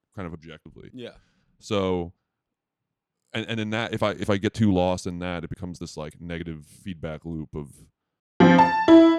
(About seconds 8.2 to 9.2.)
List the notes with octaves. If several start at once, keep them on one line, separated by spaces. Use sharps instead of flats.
F3 C4
A5
E4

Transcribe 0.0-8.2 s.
kind of objectively. yeah, So and and in that if I if I get too lost in that, it becomes this like negative feedback loop of